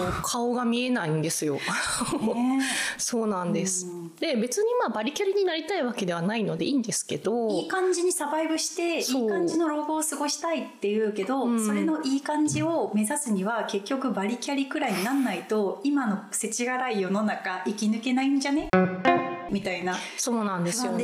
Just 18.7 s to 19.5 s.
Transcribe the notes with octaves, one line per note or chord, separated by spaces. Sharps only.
F#3
C4 F4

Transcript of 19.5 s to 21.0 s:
みたいな。そうなんですよね。